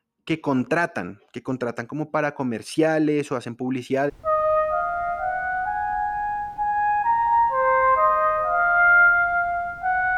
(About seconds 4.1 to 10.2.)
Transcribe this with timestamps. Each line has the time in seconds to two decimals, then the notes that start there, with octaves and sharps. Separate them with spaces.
4.26 D#5
4.73 F5
5.20 F#5
5.66 G#5
6.58 G#5
7.04 A#5
7.52 C5
7.97 D#5
8.45 F5
9.83 F#5